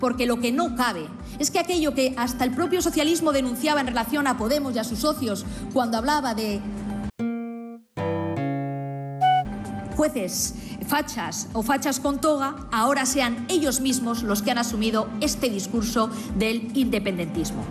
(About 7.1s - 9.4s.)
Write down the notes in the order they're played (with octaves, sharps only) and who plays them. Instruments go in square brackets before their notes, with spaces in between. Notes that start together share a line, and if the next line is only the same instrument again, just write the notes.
[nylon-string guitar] A#3
G2 E3
C#3
[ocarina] F#5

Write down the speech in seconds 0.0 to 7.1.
Porque lo que no cabe es que aquello que hasta el propio socialismo denunciaba en relación a Podemos y a sus socios cuando hablaba de